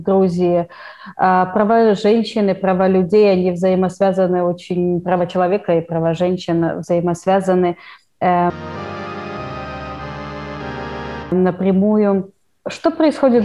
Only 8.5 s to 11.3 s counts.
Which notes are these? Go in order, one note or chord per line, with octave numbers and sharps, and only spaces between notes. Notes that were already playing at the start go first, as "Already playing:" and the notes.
Already playing: F2 D#3 A#3
C5
G2 D3 F3 G#3 D5
D#5
D5
D#5
D2 C3 G3
D2 D3 G#3 C5
D2 C3 G3 A#3 G#4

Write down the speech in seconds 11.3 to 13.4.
напрямую. Что происходит